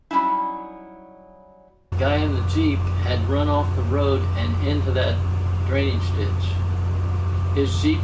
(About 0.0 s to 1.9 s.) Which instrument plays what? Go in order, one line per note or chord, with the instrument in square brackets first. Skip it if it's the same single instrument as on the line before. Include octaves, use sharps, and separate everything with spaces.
[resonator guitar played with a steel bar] F#3 G3 C#4 D#4 E4